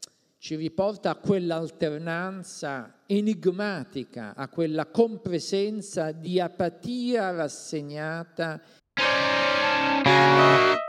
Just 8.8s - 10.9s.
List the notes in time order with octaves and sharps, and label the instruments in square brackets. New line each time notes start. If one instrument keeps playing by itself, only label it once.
[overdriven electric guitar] C#4 D#4 [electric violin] C5 D5
[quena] A5
[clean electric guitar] C#3 [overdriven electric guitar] A#3 D4 [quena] F#4 [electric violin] G#5 A#5
[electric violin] D#5 E5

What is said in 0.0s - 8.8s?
ci riporta a quell'alternanza enigmatica, a quella compresenza di apatia rassegnata